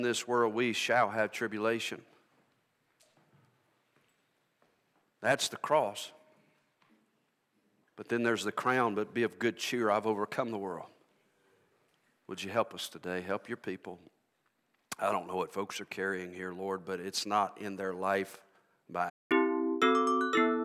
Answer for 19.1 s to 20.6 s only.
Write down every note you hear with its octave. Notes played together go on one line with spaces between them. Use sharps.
C4 E4 G4
C4 F#4 A4 E6
D6
D6
F#6
B3 E4 A4 E6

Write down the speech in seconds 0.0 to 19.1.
this world we shall have tribulation. That's the cross. But then there's the crown, but be of good cheer. I've overcome the world. Would you help us today? Help your people. I don't know what folks are carrying here, Lord, but it's not in their life by